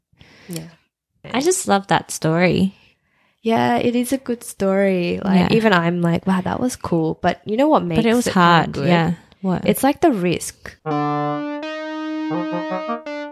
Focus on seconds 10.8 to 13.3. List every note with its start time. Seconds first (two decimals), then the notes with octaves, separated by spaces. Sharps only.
10.86 D#3
10.90 D3 D4
11.63 D#4
12.30 D#3
12.34 F3
12.52 F3
12.70 F#3
12.88 A#3
13.06 D4